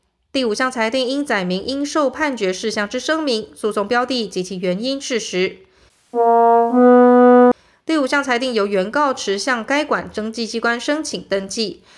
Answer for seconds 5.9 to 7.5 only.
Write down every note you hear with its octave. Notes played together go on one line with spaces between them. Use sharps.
A#3
B3